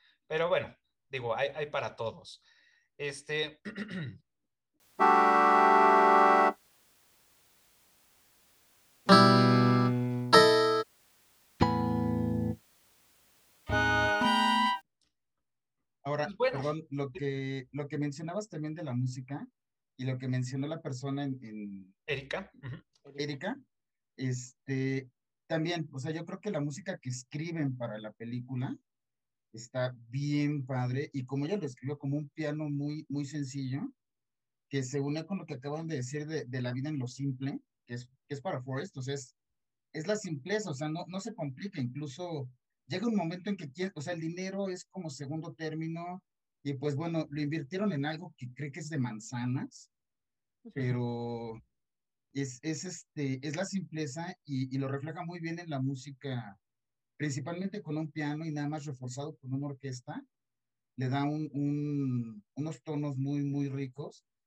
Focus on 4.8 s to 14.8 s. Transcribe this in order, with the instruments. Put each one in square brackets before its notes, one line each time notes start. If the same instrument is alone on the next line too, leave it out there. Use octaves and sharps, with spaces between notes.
[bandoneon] G3 A3 D4 F#4 G4 E5
[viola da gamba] B2 [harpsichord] G3 E4
[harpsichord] E4 A4 D#5
[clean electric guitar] E2 A2 B3 G#5 B5
[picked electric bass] D#2 A2 C4 [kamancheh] G#3 F#6 [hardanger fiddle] D#4
[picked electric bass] A3 B3 [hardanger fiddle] G5 A#5 [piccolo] B5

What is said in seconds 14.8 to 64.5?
Ahora, perdón, lo que, lo que mencionabas también de la música y lo que mencionó la persona en. Erika. Erika, este, también, o sea, yo creo que la música que escriben para la película está bien padre y como ella lo escribió como un piano muy, muy sencillo, que se une con lo que acaban de decir de, la vida en lo simple, que es, que es para Forrest, o sea, es, es la simpleza, o sea, no, no se complica, incluso llega un momento en que, o sea, el dinero es como segundo término y pues bueno, lo invirtieron en algo que cree que es de manzanas, pero es, es, este, es la simpleza y, y lo refleja muy bien en la música principalmente con un piano y nada más reforzado con una orquesta, le da un, unos tonos muy, muy ricos.